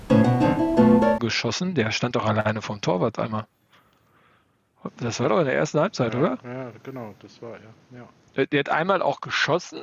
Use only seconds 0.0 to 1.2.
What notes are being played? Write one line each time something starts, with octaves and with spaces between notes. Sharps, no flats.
A2 C#3 C#4 B4 C5
B2 F#5
E2 G2 D3 C4 D#4
E4
F#2 B2 A3 B3 F4 B4
A4 A#4 C#5 D5